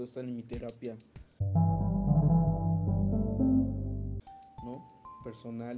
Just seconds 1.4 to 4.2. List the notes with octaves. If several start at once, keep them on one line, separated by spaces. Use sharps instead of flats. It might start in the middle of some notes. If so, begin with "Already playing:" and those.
Already playing: G2
E3
G1
G3
D3 F3
E3
D3
E3
G2 E3
G1 G3
A3
G1
C4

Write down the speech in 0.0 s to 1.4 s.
estar en mi terapia,